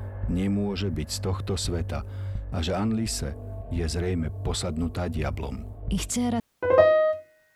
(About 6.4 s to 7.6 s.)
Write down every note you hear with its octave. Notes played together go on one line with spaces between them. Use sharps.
B4
C5
D#5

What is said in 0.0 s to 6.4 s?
nemôže byť z tohto sveta a že Anlise je zrejme posadnutá diablom. Ich dcéra